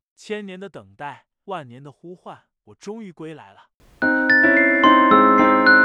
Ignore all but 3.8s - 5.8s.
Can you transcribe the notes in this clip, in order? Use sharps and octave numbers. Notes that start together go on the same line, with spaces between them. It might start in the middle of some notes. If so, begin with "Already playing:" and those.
C4 D#4 F#6
A6
C#4 E4
C7
C4 D#4 C6
G#3 C4 E6
C4 D#4 C7
F#6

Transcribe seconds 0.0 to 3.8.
千年的等待。万年的呼唤，我终于归来了。